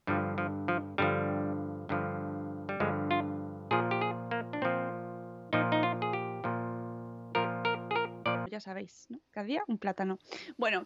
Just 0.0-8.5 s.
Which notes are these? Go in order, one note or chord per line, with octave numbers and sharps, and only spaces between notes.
G2 D3 F3 G3
F3
F3
G2 D3 F3 G3
G2 D3 F3
G3
G2 D3 F3 G#3
F4
A#2 F3 G#4
G4
G#4
A#3
D4
A#2 F3 C4
A#2 F3 D#4
D#4
F4
G#4
G4
A#2 F3
A#2 F3 A#4
A#4
G#4
A#4
A#2 F3 D5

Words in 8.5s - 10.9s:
ya sabéis, ¿no? Cada día un plátano. Bueno,